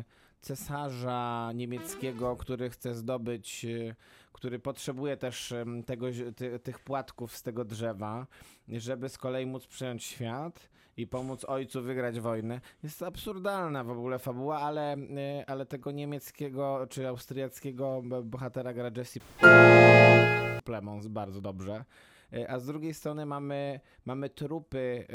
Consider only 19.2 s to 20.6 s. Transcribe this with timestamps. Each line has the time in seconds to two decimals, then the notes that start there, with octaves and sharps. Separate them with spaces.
19.43 A#2 F3 A3 G#4 F6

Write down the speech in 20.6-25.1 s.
Plemons bardzo dobrze. E, A z drugiej strony mamy, mamy trupy,